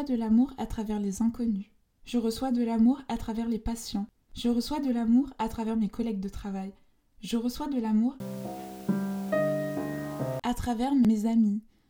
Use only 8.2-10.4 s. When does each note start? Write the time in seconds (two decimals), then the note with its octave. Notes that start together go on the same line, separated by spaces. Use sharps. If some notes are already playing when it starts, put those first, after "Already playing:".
Already playing: C3 G3
8.45 C2
8.89 G3
9.32 D3 D#5
9.77 D2
10.20 C3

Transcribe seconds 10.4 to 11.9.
à travers mes amis.